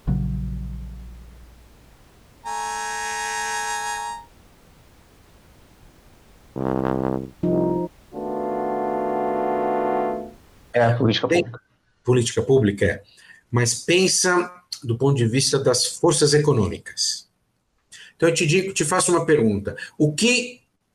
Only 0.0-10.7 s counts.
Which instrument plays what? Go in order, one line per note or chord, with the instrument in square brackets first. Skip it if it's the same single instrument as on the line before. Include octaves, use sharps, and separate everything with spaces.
[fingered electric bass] A#1 C#3 F#3
[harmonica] A3 G#5 A#5
[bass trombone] C2
[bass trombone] C2 [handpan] F3 D#4
[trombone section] D#3 A3 B3 D4 F4 F#4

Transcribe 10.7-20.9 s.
É, política tem, pública. Política pública, é. Mas pensa do ponto de vista das forças econômicas. Então eu te digo, te faço uma pergunta. O que